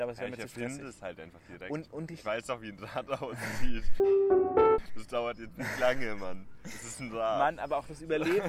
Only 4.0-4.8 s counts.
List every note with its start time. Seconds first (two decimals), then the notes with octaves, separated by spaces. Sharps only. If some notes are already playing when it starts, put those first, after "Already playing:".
Already playing: G4
4.30 F#4
4.57 A4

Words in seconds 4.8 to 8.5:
Das dauert jetzt nicht lange, Mann. Das ist ein Rad. Mann, aber auch das Überleben.